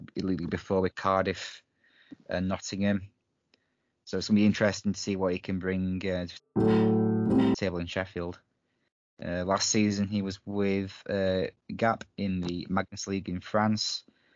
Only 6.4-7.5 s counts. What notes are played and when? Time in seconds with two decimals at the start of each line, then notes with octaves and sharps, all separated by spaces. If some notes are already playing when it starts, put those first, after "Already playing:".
6.56 A2 F#3 A3
7.26 A2 G3 C4